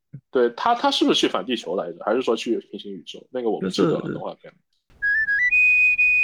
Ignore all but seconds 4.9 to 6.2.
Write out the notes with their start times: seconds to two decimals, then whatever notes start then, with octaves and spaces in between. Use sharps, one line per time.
5.02 G#6
5.15 A6
5.27 G#6
5.39 B6
5.51 D#7
5.98 D#7